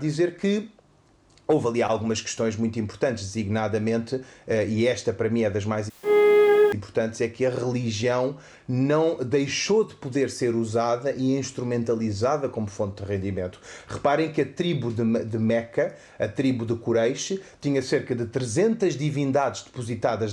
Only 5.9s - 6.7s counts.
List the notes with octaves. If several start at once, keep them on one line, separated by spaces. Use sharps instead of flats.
G#4